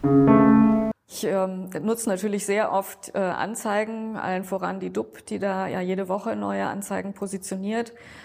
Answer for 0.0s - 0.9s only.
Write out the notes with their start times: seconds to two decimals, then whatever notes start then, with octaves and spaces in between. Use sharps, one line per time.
0.04 C#3
0.27 A3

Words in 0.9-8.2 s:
Ich ähm, nutze natürlich sehr oft äh, Anzeigen, allen voran die DUB, die da ja jede Woche neue Anzeigen positioniert